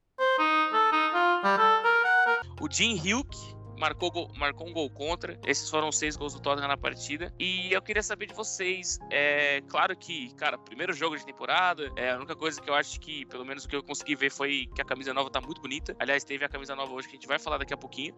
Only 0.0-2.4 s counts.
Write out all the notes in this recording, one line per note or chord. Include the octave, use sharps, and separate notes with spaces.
C5
D#4
A4
D#4
F4
G3
A4
A#4
F#5
A#4